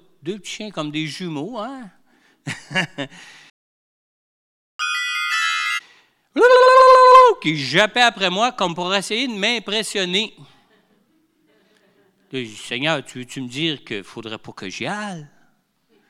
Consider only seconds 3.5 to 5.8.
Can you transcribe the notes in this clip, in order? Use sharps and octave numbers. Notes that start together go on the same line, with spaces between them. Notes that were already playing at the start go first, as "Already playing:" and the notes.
D#6 F6 F#6 D#7
B6
C7
E6 F6 A6 B6 E7
E6 G#6
C7 F7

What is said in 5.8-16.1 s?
qui jappaient après moi comme pour essayer de m'impressionner. Seigneur, tu veux-tu me dire qu'il ne faudrait pas que j'y aille?